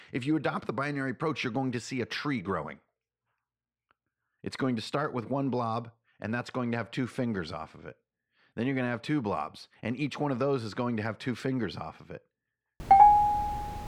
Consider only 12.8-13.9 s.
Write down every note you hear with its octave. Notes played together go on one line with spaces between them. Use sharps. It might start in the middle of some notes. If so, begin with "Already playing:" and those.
G5
G#5